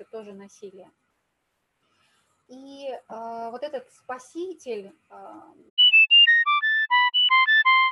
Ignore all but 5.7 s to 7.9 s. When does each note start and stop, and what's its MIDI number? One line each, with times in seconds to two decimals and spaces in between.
5.78 5.91 102
5.92 6.04 100
6.11 6.25 101
6.27 6.42 94
6.46 6.61 86
6.62 6.85 93
6.90 7.08 83
7.14 7.28 102
7.30 7.46 84
7.47 7.61 93
7.65 7.87 84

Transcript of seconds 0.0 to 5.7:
то же насилие. И э, вот этот спаситель, э,